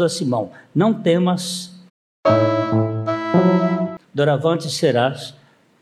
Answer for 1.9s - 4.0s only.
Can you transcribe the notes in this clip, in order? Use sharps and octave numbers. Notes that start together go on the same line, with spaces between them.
A2 D#4 E4 C#5
A2
E4
F3 F#3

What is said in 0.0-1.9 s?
a Simão: Não temas,